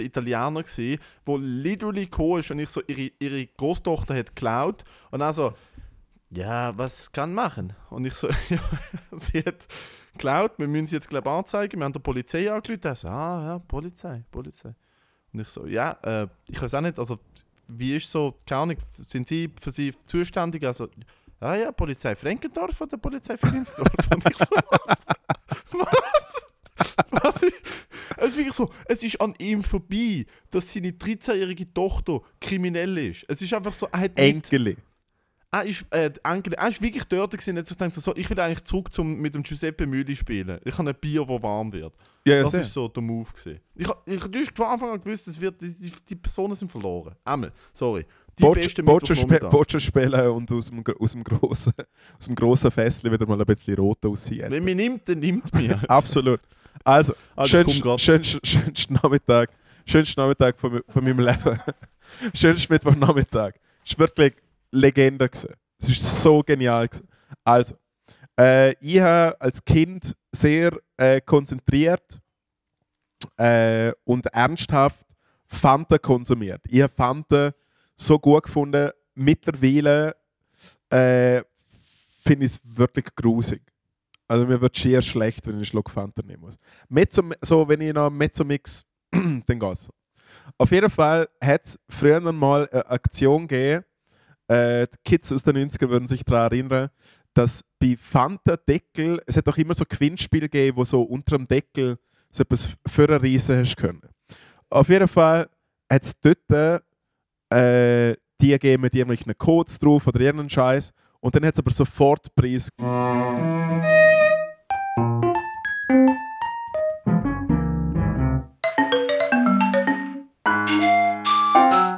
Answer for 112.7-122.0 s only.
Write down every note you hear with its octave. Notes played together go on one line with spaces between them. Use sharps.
B2
E3
D#5
G5
A#2
F4
A5
G#6
C4
A5
A#5
D#5
B2 E3 F3 G#3
F#1 C#4
C#2 E3 A#3 D4
A1 D#2 G#2 E3
C#2 C3
E5
C#4
B4
D5
E5
B3
G3
A5
C#5
C#4
G#2 B5 F#6
D#4
F5
D6
C4 F4 F5 G5
F#3 E6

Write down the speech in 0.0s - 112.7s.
Italiener gewesen, der literally gekommen ist und ich so, ihre, ihre Großtochter hat geklaut und also ja, was kann machen? Und ich so, ja, sie hat geklaut, wir müssen sie jetzt glaube ich anzeigen, wir haben der Polizei angerufen, er so, ah ja, Polizei, Polizei. Und ich so, ja, äh, ich weiß auch nicht, also wie ist so, keine Ahnung, sind Sie für Sie zuständig? Also, ah ja, Polizei Frankendorf oder Polizei Wilhelmsdorf? Und ich so, was? Was? was ist, es ist wirklich so, es ist an ihm vorbei, dass seine 13-jährige Tochter kriminell ist. Es ist einfach so, er hat nicht Enkeli. Er ist, äh, Enkel, er ist wirklich dort gewesen, sich gedacht, so, ich will eigentlich zurück zum, mit dem Giuseppe Müli spielen. Ich habe ein Bier, das warm wird. Ja, ja, Das ist so der Move gewesen. Ich, ich, du hast von Anfang an gewusst, es wird, die, die, die Personen sind verloren. Einmal, sorry. Die beste Boccia spe. Boccia spielen und aus dem, aus dem grossen, aus dem grossen Festchen wieder mal ein bisschen rot aussehen. Wenn mich nimmt, dann nimmt mich. Absolut. Also, Also, komm schönst, grad. schönst, Nachmittag, schönst Nachmittag von, von meinem Leben. schönst Mittwochnachmittag. War wirklich Legende. Es ist so genial. Gewesen. Also, äh, ich habe als Kind sehr äh, konzentriert äh, und ernsthaft Fanta konsumiert. Ich habe Fanta so gut gefunden. Mittlerweile äh, finde ich es wirklich grusig. Also mir wird schier schlecht, wenn ich einen Schluck Fanta nehmen muss. Mezzo, so, wenn ich noch Mezzomix, dann geht's. Auf jeden Fall hat es früher mal eine Aktion gegeben, äh, Kids aus den 90ern würden sich daran erinnern, dass bei Fanta-Deckel, es hat auch immer so Gewinnspiele gegeben, wo so unter dem Deckel so etwas für eine Riese hast können. Auf jeden Fall hat es dort äh, die gegeben mit irgendwelchen Codes drauf oder irgendeinen Scheiß und dann hat es aber sofort Preis